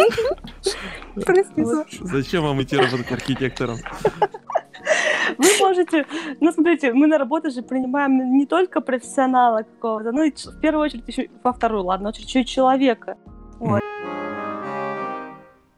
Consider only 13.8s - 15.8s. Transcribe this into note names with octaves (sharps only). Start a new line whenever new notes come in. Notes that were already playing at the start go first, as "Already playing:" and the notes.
Already playing: G#4
G2 F3 G#3 C#4
G#2 G3 C4 D#4
C#3 G#3 C#4 G4
D#3 G3 C4 D#4